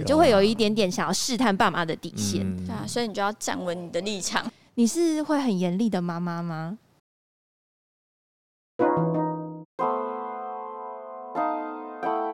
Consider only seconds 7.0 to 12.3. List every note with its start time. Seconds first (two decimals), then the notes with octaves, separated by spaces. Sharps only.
8.79 C#4 D#4 F4 B4
8.97 E3
9.14 D#4
9.79 A3 B3 C5
11.35 D#4 F5 A5
12.03 A3 E4 F#5 G5